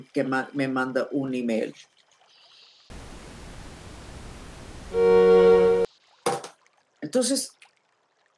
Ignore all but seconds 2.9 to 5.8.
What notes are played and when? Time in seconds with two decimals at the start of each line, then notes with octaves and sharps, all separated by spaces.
4.94 F#3 A#4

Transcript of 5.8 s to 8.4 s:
Entonces,